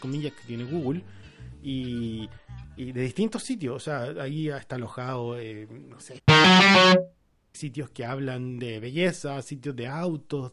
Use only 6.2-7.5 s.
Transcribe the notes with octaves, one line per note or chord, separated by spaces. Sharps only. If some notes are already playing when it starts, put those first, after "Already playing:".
D#3
F#3
G3
F#3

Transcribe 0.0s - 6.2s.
comillas, que tiene Google, y, de distintos sitios. O sea, ahí está alojado, eh, no sé,